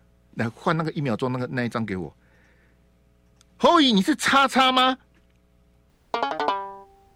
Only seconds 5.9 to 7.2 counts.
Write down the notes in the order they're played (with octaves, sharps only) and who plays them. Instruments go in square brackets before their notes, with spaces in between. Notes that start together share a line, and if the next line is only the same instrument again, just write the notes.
[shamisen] A#3
C#4
D#3
D3
G3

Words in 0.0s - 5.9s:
来换那个一秒钟那个那一张给我。侯友宜，你是叉叉吗？